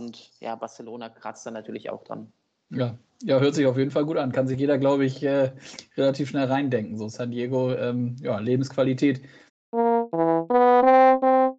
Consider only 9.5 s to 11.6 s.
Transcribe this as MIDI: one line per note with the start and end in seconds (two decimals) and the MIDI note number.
9.74 9.99 58
10.13 10.38 52
10.50 10.81 59
10.83 11.12 60
11.23 11.46 60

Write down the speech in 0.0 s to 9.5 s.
Und ja, Barcelona kratzt da natürlich auch dran. Ja, ja, hört sich auf jeden Fall gut an. Kann sich jeder, glaube ich, äh, relativ schnell reindenken. So San Diego, ähm, ja, Lebensqualität